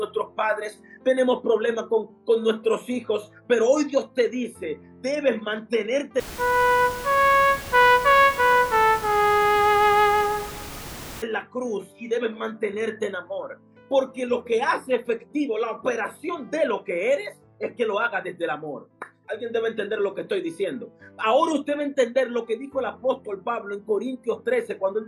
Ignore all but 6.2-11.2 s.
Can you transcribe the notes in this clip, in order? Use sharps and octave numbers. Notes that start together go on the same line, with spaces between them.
B4
C#5
B4
C#5
B4
A4
G#4